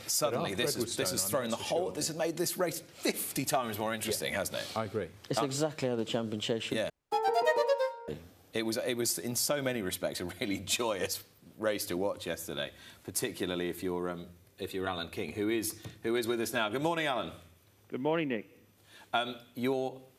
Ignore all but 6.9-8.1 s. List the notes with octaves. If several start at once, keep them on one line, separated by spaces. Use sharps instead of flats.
A4 G#5
G5
A#4
F5
B4 D#5
A#4 D5
C#5
C5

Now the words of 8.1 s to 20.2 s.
be. It was. It was in so many respects a really joyous race to watch yesterday, particularly if you're um, if you're Alan King, who is who is with us now. Good morning, Alan. Good morning, Nick. Um, your